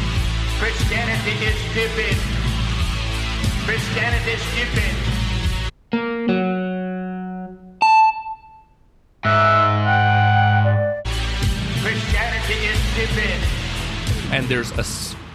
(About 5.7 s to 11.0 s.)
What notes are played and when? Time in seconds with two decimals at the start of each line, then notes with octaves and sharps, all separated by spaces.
5.93 A#3
6.29 F#3
7.82 A5
9.25 G#2 E5 F#6
9.86 F#5 G5
10.64 D5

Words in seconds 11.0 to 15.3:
Christianity is stupid. And there's a s-